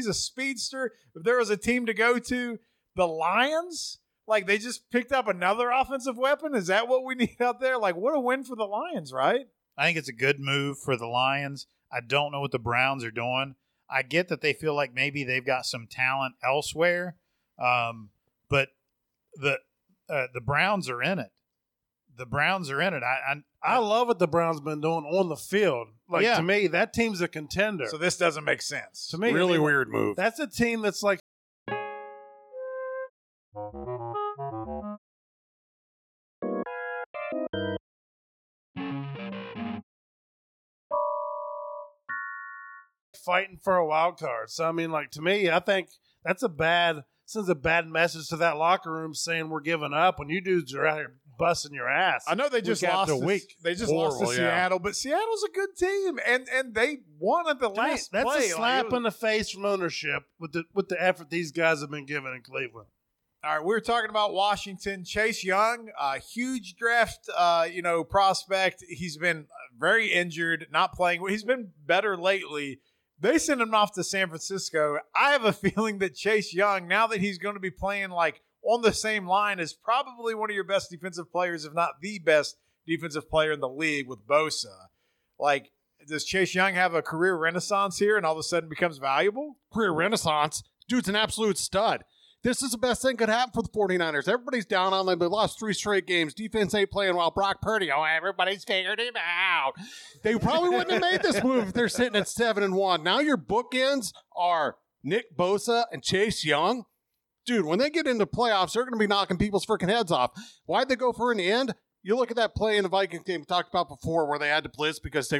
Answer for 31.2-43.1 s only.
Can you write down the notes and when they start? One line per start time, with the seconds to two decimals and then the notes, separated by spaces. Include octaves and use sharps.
31.68 G#4 C#5
32.52 C5
33.55 G#2
33.72 C#2
33.85 B2
33.98 A#2
34.14 G#4
34.37 C#3
34.51 A2
34.65 D2
34.81 G#3
36.42 G3 A#3 B3 D#4 F4 C#5
36.66 B4 F5 G#5
37.14 D5 D#5 F5 C6 D6 E6
37.32 C4 D#4 E4 D#5
37.53 G2 D#4 E4 A#4 B4 G6
38.77 F#3 C#4 A4
38.91 C#3
39.15 G3 A#4 D5
39.33 A#4 C5
39.56 G2 G#3 A#3
40.91 D5 D#5 A#5 B5 C#6 D6
42.09 C#6 F6 F#6 A6 A#6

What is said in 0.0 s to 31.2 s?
a speedster. If there was a team to go to, the Lions. Like they just picked up another offensive weapon. Is that what we need out there? Like what a win for the Lions, right? I think it's a good move for the Lions. I don't know what the Browns are doing. I get that they feel like maybe they've got some talent elsewhere, um, but the uh, the Browns are in it. The Browns are in it. I, I, I love what the Browns been doing on the field. Like Yeah. to me, that team's a contender. So this doesn't make sense. to me, really I mean, weird move. That's a team that's like